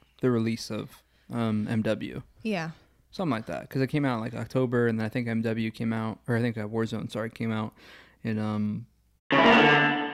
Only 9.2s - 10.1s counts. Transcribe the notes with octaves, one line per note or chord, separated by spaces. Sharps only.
C#3
E4
A#3
B3
D3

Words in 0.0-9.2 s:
the release of um, MW, Yeah, something like that. Because it came out in, like October, and then I think MW came out, or I think uh, Warzone, sorry, came out in um,